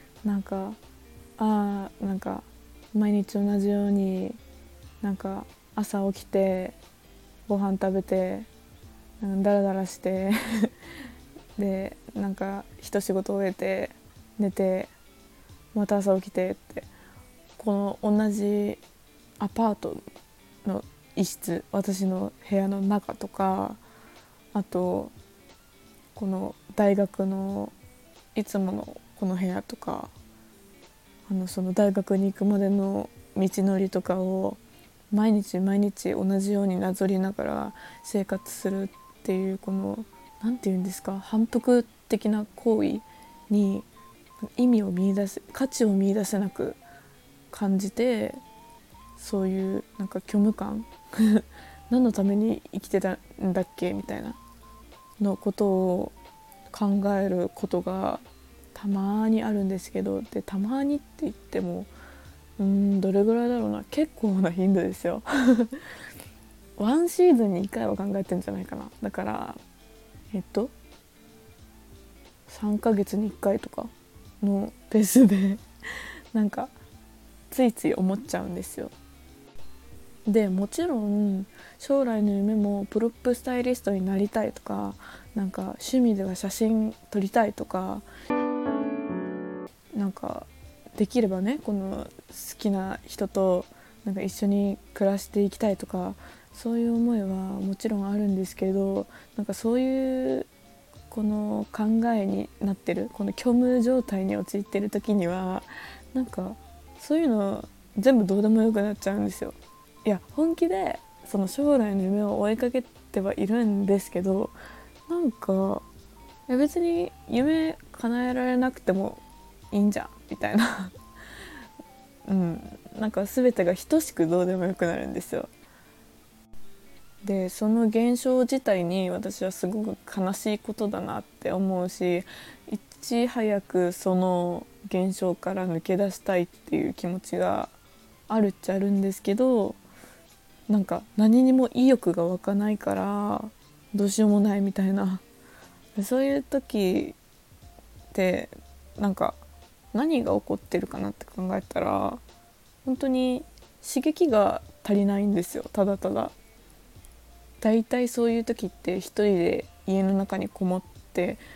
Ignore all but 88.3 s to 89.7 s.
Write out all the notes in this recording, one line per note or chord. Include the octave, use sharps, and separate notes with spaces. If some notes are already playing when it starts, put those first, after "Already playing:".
Already playing: B3 D4
A3 C#4
F#3 A3